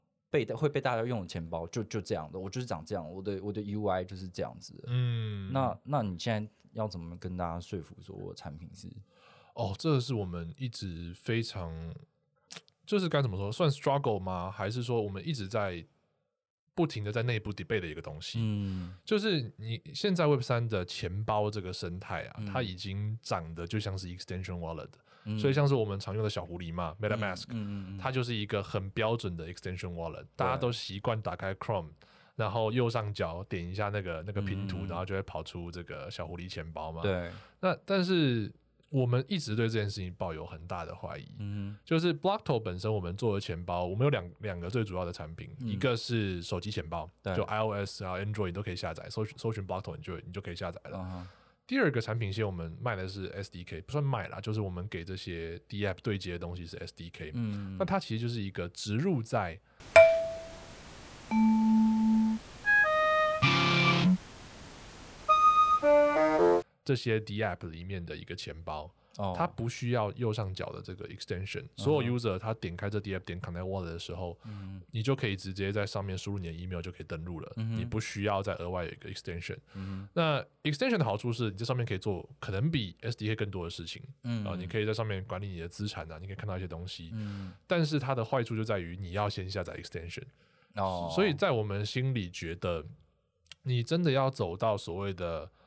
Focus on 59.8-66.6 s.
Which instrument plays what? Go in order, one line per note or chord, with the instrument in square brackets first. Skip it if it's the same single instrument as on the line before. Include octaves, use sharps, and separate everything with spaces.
[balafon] E5
[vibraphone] A3
[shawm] G#5
D#5
[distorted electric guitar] C#3 F3 [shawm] D6
[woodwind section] D#6
D4
D#3
F2